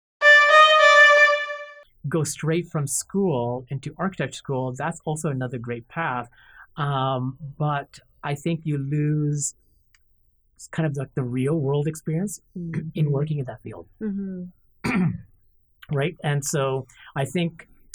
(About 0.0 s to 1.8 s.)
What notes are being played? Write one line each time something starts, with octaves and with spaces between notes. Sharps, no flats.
D5
D#5
D5